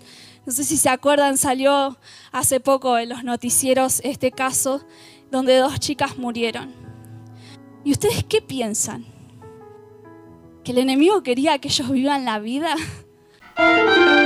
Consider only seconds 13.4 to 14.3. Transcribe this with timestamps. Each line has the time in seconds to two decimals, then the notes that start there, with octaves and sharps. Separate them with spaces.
13.58 E4 F5
13.67 A#4
13.77 A4
13.87 G4 G5
13.96 F4
14.07 D4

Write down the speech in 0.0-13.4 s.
No sé si se acuerdan, salió hace poco en los noticieros este caso donde dos chicas murieron. ¿Y ustedes qué piensan? ¿Que el enemigo quería que ellos vivan la vida?